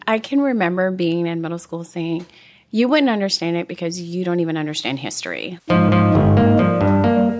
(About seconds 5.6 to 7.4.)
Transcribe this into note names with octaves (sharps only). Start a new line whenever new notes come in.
G#2 F3 G#3
F3
G1 G#2 G#3
A#3
F3 G3
G2
G3
A#3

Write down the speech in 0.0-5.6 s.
I can remember being in middle school saying, you wouldn't understand it because you don't even understand history.